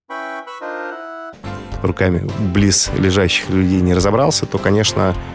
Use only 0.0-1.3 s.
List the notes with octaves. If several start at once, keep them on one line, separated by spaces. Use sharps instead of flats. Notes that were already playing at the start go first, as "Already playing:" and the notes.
C#4 E4 B4 G5 B5 C#6
B4 B5 C#6 E6 F#6
D4 D#4 F4 A#4 C5 D#5
E4 F#5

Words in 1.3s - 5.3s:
руками близ лежащих людей не разобрался, то, конечно,